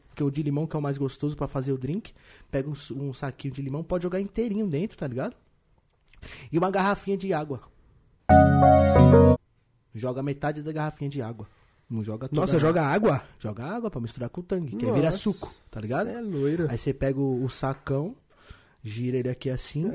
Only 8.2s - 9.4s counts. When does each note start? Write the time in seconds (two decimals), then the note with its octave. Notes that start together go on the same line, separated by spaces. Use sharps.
8.29 F2 C#3 G#3 C#4 D#5 F#5
8.62 C#5 F5
8.96 F2 C#3 F#3 B3 B4 D#5
9.12 A#4 C#5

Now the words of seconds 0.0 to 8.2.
que é o de limão que é o mais gostoso pra fazer o drink. Pega um, um saquinho de limão, pode jogar inteirinho dentro, tá ligado? E uma garrafinha de água.